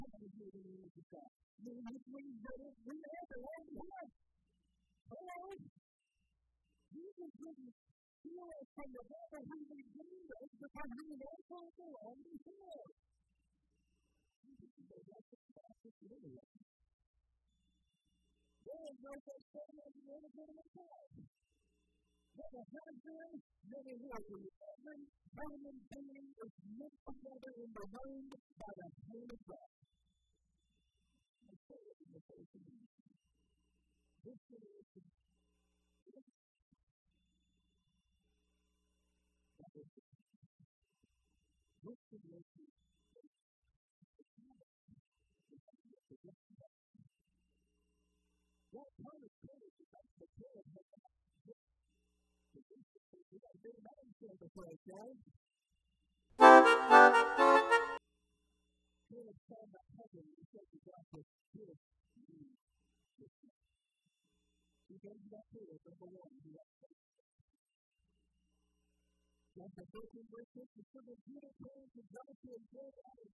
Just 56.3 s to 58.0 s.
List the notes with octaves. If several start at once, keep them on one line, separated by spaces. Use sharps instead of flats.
C4 E4 G4 A4 A5
A#4 A#5
B3 D4 G4 A4 A5
A#4 A#5
C#4 F4 A4 A5
A4 A5
A#4 A#5